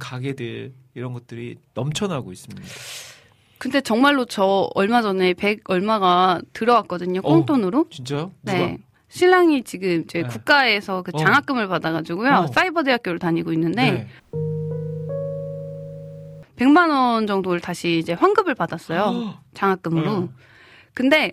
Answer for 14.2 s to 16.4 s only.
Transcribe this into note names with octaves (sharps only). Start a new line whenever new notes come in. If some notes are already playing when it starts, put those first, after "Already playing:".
G#2 D#3 A#4
B4
C#5